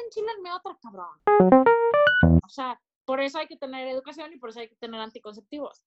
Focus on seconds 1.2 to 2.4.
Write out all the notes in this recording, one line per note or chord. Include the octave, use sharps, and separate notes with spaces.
G#4
F#3
C4
A#4
D5
F#6
E2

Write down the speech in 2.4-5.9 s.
O sea, por eso hay que tener educación y por eso hay que tener anticonceptivos,